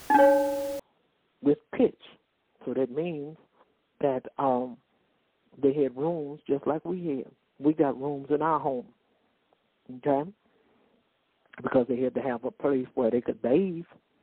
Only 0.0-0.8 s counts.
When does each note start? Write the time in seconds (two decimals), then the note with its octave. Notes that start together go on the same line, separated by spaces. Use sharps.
0.10 D#4
0.14 D4
0.19 C#5